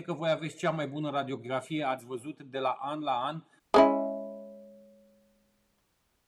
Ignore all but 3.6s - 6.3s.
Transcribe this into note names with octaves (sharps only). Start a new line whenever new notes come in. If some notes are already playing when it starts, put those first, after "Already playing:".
G#3 C#4 E4